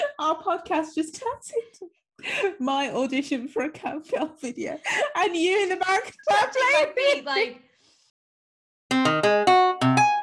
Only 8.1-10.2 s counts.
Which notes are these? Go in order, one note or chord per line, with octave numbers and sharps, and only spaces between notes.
C4
D#3
G#3
F#4
C3
G#5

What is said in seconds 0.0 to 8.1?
our podcast just turns into my audition for a cam girl video, and you in the back playing like